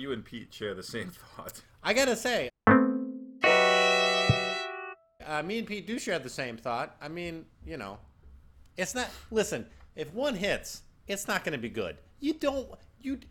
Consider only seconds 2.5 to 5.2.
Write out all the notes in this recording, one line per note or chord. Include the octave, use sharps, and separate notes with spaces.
A3 B3 C4
F#3 F#4 G4 B4 D#5 E5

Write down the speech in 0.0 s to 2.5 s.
you and Pete share the same thought. I gotta say,